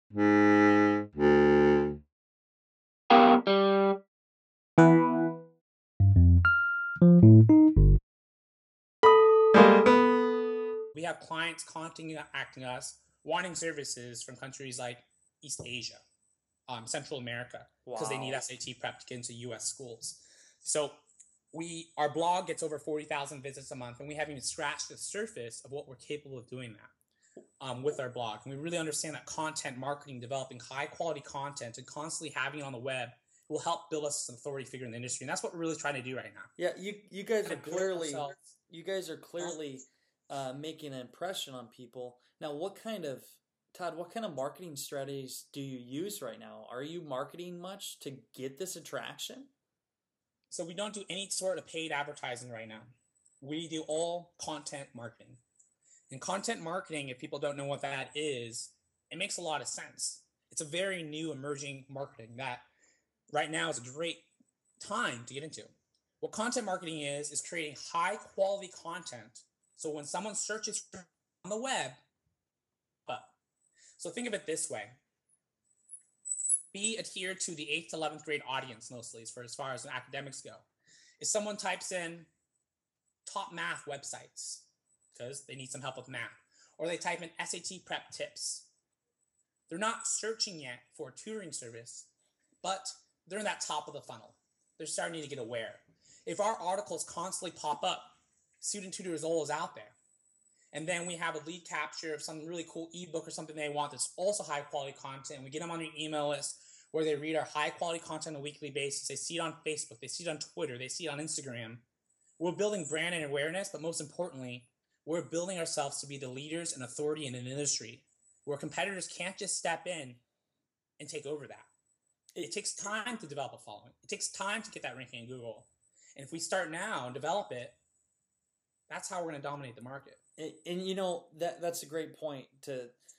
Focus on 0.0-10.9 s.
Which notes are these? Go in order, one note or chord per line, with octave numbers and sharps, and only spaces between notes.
G#2
D2
B1 B3 G4 A#4 F5 G5
G3
E3 B3 B4
G2
F2
F6
F3
A2
D#4
G1
A4 B5 D#6
G3 G#3 A#3
B3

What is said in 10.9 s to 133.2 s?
We have clients contacting us, wanting services from countries like East Asia, um, Central America, because wow. they need SAT prep to get into US schools. So we our blog gets over 40,000 visits a month, and we haven't even scratched the surface of what we're capable of doing that um, with our blog. And we really understand that content marketing, developing high quality content, and constantly having it on the web will help build us an authority figure in the industry, and that's what we're really trying to do right now. Yeah, you you guys are clearly you guys are clearly uh, making an impression on people. Now, what kind of Todd? What kind of marketing strategies do you use right now? Are you marketing much to get this attraction? So we don't do any sort of paid advertising right now. We do all content marketing. And content marketing, if people don't know what that is, it makes a lot of sense. It's a very new emerging marketing that right now is a great time to get into. What content marketing is, is creating high quality content. So when someone searches on the web, but so think of it this way. Be adhered to the 8th to 11th grade audience mostly as far as, far as academics go. If someone types in top math websites because they need some help with math, or they type in SAT prep tips, they're not searching yet for a tutoring service, but they're in that top of the funnel. They're starting to get aware. If our articles constantly pop up, Student Tutor is always out there. And then we have a lead capture of some really cool ebook or something they want that's also high quality content. We get them on your email list where they read our high quality content on a weekly basis. They see it on Facebook, they see it on Twitter, they see it on Instagram. We're building brand and awareness, but most importantly, we're building ourselves to be the leaders and authority in an industry where competitors can't just step in and take over that it takes time to develop a following. It takes time to get that ranking in Google. And if we start now and develop it, that's how we're going to dominate the market. And, and, you know that that's a great point to